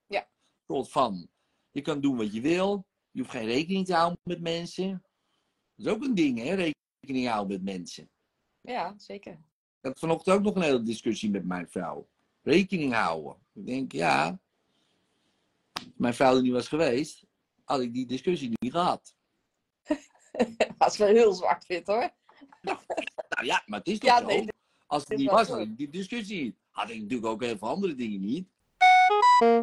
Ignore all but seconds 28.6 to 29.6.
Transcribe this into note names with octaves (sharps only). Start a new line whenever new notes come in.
F#5
G#4
B5
A#3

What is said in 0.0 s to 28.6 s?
Ja. Een soort van, je kan doen wat je wil. Je hoeft geen rekening te houden met mensen. Dat is ook een ding, hè, rekening houden met mensen. Ja, zeker. Ik had vanochtend ook nog een hele discussie met mijn vrouw. Rekening houden. Ik denk, ja. Als mijn vrouw er niet was geweest, had ik die discussie niet gehad. Dat is wel heel zwart-wit hoor. Nou ja, maar het is toch Ja, zo. nee, Als het niet was, had ik die discussie niet. Had ik natuurlijk ook heel veel andere dingen niet.